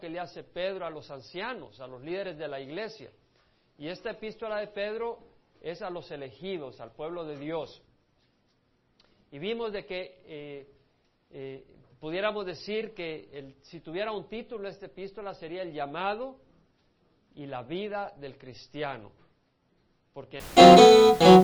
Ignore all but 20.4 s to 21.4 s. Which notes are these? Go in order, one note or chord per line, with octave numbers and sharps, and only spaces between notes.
D#3 F#3 C4 F4
A3 B3
E3 F#3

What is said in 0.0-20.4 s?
que le hace Pedro a los ancianos, a los líderes de la iglesia. Y esta epístola de Pedro es a los elegidos, al pueblo de Dios. Y vimos de que eh, eh, pudiéramos decir que si tuviera un título esta epístola sería el llamado y la vida del cristiano. Porque